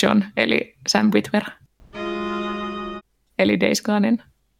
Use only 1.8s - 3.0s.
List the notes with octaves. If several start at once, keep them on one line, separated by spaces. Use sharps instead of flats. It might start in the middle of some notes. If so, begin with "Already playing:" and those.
F#3 G#3 F4 D#5